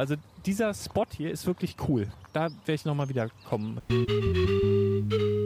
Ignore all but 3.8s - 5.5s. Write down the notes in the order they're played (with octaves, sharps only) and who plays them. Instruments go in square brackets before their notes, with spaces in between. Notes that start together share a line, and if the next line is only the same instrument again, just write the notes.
[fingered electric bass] A#2 [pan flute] F#4
[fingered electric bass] A2 [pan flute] G#4
[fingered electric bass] F2 [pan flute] G4
[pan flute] F#4
[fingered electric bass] G2 [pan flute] G4
[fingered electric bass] G#2
[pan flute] A4
G#4